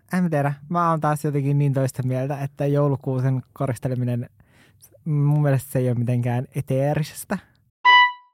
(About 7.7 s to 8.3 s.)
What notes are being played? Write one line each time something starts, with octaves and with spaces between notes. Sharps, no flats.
B5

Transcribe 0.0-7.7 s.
en tiedä. Mä oon taas jotenkin niin toista mieltä, että joulukuusen koristeleminen, mun mielestä se ei ole mitenkään eteerisestä.